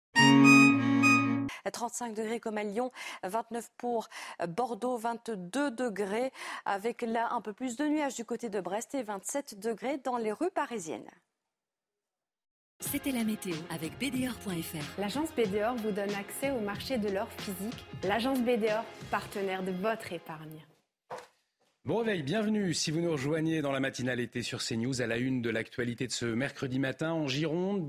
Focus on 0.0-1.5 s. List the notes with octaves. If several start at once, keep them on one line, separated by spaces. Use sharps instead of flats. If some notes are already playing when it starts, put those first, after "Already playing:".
C#3 A#3 C#4 A#5
D#6
A#2 A#3 C#4
D#6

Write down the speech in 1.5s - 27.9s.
35 degrés comme à Lyon, 29 pour Bordeaux, 22 degrés avec là un peu plus de nuages du côté de Brest et 27 degrés dans les rues parisiennes. C'était la météo avec BDOR.fr. L'agence BDOR vous donne accès au marché de l'or physique. L'agence BDOR, partenaire de votre épargne. Bon réveil, bienvenue si vous nous rejoignez dans la matinale été sur CNews à la une de l'actualité de ce mercredi matin en Gironde.